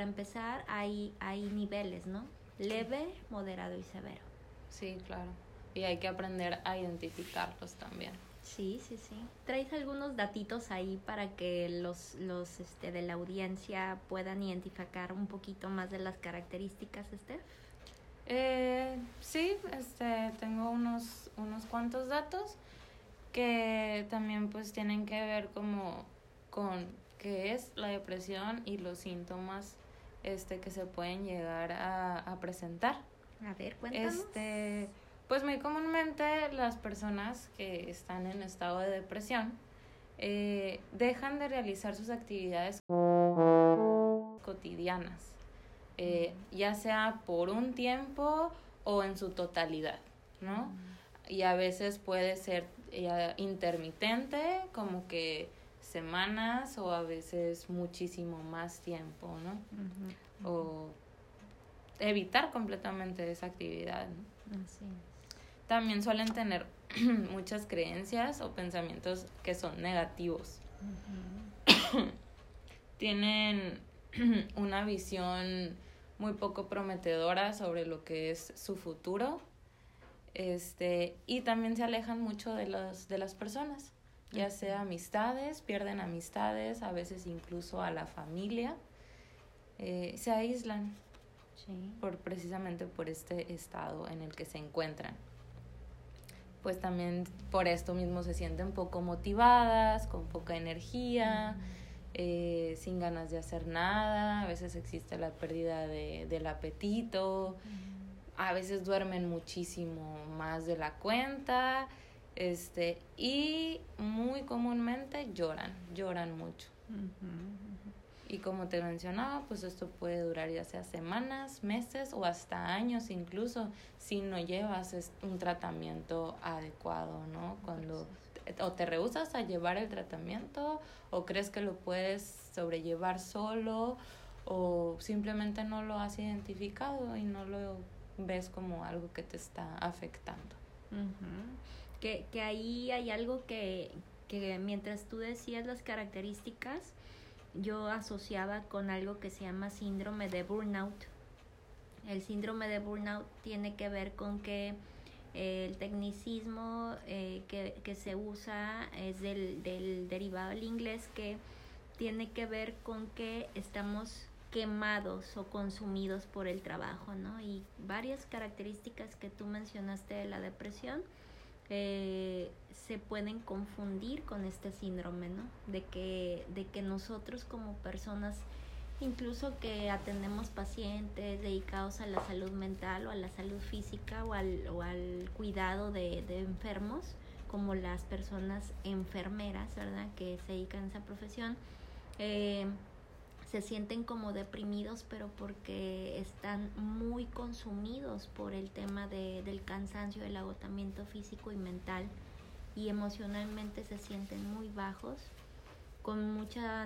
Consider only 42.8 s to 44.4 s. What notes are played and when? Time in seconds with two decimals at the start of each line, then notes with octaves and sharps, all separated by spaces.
42.90 F3
43.37 E3
43.77 A3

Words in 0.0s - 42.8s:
empezar hay, hay niveles, ¿no? Leve, moderado y severo. Sí, claro. Y hay que aprender a identificarlos también. Sí, sí, sí. ¿Traes algunos datitos ahí para que los, los este, de la audiencia puedan identificar un poquito más de las características, Steph? Eh, sí, este, tengo unos, unos cuantos datos que también pues tienen que ver como con qué es la depresión y los síntomas este, que se pueden llegar a, a presentar. A ver, cuéntanos. Este, pues muy comúnmente las personas que están en estado de depresión eh, dejan de realizar sus actividades